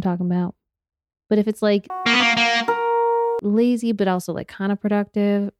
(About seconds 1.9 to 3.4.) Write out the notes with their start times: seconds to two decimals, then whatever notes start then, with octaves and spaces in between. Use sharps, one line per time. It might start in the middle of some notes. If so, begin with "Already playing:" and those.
Already playing: F#4
2.06 A#3
2.13 B3
2.20 A#3
2.37 A#3
2.68 A#4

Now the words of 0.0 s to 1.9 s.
talking about. But if it's like